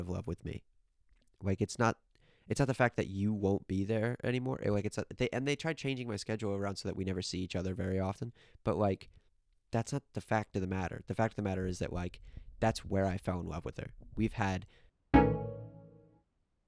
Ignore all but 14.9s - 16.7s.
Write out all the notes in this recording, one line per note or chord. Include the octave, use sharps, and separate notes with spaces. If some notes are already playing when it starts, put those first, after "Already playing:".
A#1 A2 D#3 E3 C#4